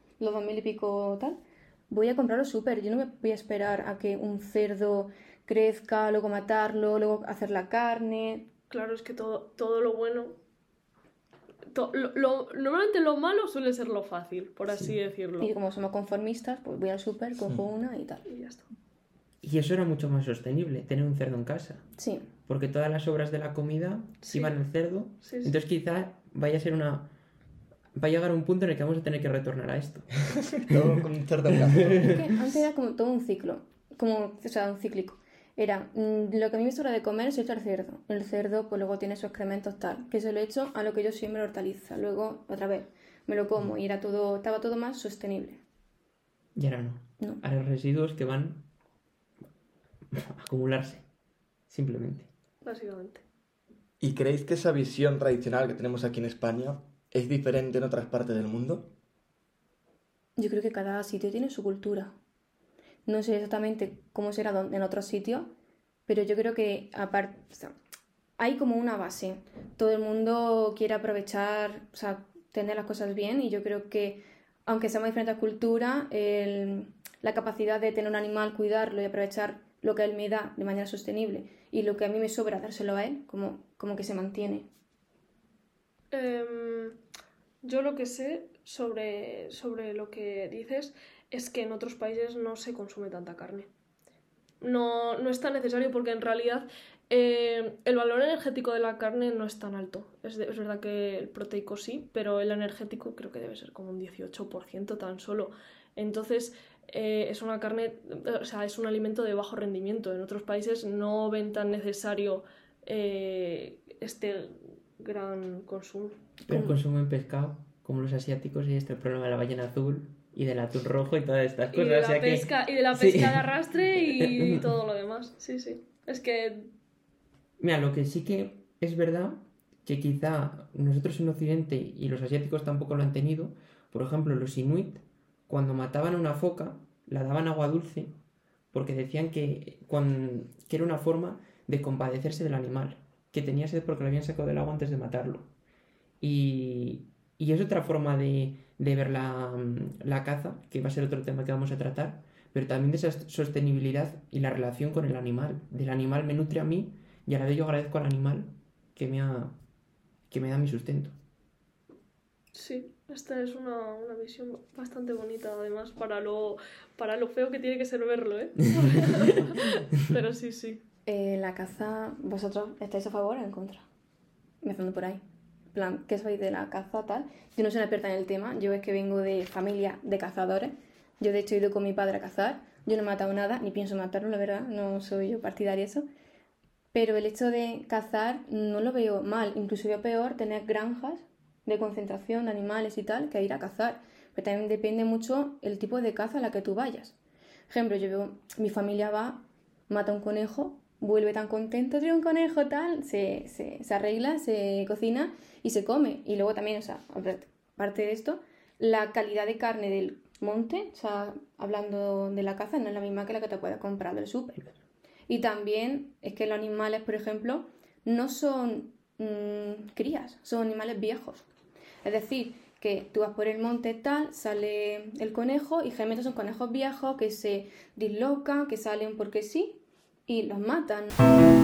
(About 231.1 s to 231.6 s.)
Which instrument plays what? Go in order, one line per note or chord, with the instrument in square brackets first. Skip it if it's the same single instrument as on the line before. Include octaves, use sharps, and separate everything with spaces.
[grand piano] C3 [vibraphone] A3 C4 E4 B4
[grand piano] E3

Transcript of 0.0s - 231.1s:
los dos mil y pico tal. Voy a comprarlo súper. Yo no me voy a esperar a que un cerdo crezca, luego matarlo, luego hacer la carne. claro, es que todo, todo lo bueno... to- lo- lo- normalmente lo malo suele ser lo fácil, por así decirlo. Y como somos conformistas, pues voy al súper, cojo una y tal. Y ya está. Y eso era mucho más sostenible, tener un cerdo en casa. Sí. Porque todas las obras de la comida Sí. iban al cerdo. Sí, sí. Entonces quizá vaya a ser una... Va a llegar un punto en el que vamos a tener que retornar a esto. Todo con un cerdo en casa. Es que antes era como todo un ciclo, como, o sea, un cíclico. Era, mm, lo que a mí me sobra de comer se echa al cerdo. El cerdo, pues luego tiene sus excrementos tal, que se lo echo a lo que yo siembro hortaliza. Luego, otra vez, me lo como y era todo, estaba todo más sostenible. Y ahora no. No. Ahora residuos que van a acumularse. Simplemente. Básicamente. ¿Y creéis que esa visión tradicional que tenemos aquí en España es diferente en otras partes del mundo? Yo creo que cada sitio tiene su cultura. No sé exactamente cómo será en otros sitios, pero yo creo que aparte, hay como una base. Todo el mundo quiere aprovechar, o sea, tener las cosas bien y yo creo que, aunque seamos diferentes culturas, el- la capacidad de tener un animal, cuidarlo y aprovechar lo que él me da de manera sostenible y lo que a mí me sobra dárselo a él, como, como que se mantiene. Em, yo lo que sé sobre, sobre lo que dices es que en otros países no se consume tanta carne. No, no es tan necesario porque en realidad eh, el valor energético de la carne no es tan alto. Es, es verdad que el proteico sí, pero el energético creo que debe ser como un 18% tan solo. Entonces eh, es una carne, o sea, es un alimento de bajo rendimiento. En otros países no ven tan necesario eh, este gran consumo. Pero consumen pescado, como los asiáticos, y está el problema de la ballena azul y del atún rojo y todas estas Y cosas. de, o la sea que- pesca, y de la Sí. pesca de arrastre y todo lo demás. Sí, sí. Es que Mira, lo que sí que es verdad, que quizá nosotros en Occidente y los asiáticos tampoco lo han tenido, por ejemplo, los inuit, cuando mataban una foca, la daban agua dulce, porque decían que, cuan- que era una forma de compadecerse del animal. que tenía sed porque lo habían sacado del agua antes de matarlo. Y, y es otra forma de, de ver la, la caza, que va a ser otro tema que vamos a tratar, pero también de esa sostenibilidad y la relación con el animal. Del animal me nutre a mí y a la vez yo agradezco al animal que me, ha, que me da mi sustento. Sí, esta es una, una visión bastante bonita, además, para lo, para lo feo que tiene que ser verlo, ¿eh? Pero sí, sí. Eh, la caza, ¿vosotros estáis a favor o en contra? Empezando por ahí. Plan, ¿qué sabéis de la caza tal? Yo no soy una experta en el tema, yo es que vengo de familia de cazadores. Yo de hecho he ido con mi padre a cazar. Yo no he matado nada, ni pienso matarlo, la verdad, no soy yo partidaria de eso. Pero el hecho de cazar no lo veo mal, incluso veo peor tener granjas de concentración de animales y tal que ir a cazar. Pero también depende mucho el tipo de caza a la que tú vayas. Ejemplo, yo veo, mi familia va, mata un conejo, vuelve tan contento, tiene un conejo tal, se, se, se arregla, se cocina y se come. Y luego también, o sea, aparte de esto, la calidad de carne del monte, o sea, hablando de la caza, no es la misma que la que te puedes comprar del súper. Y también es que los animales, por ejemplo, no son mmm, crías, son animales viejos. Es decir, que tú vas por el monte tal, sale el conejo y generalmente son conejos viejos que se dislocan, que salen porque sí y los matan.